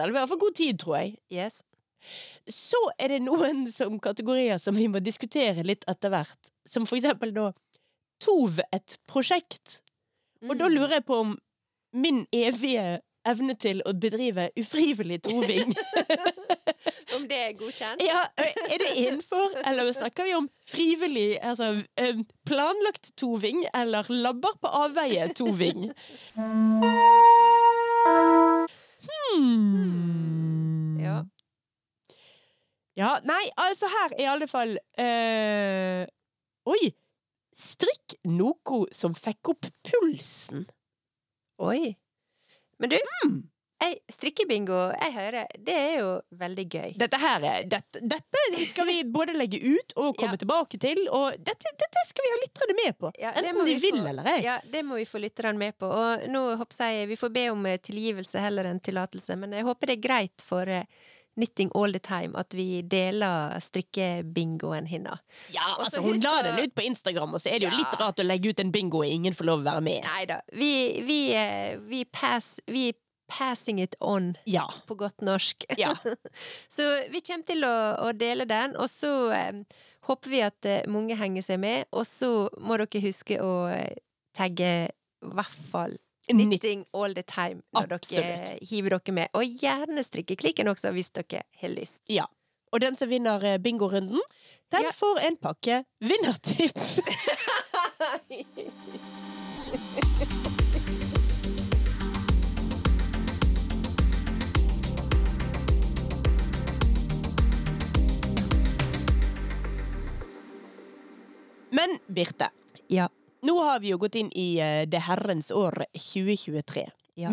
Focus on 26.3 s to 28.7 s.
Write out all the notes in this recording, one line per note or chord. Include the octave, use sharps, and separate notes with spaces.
A3
A#4 A#5
E4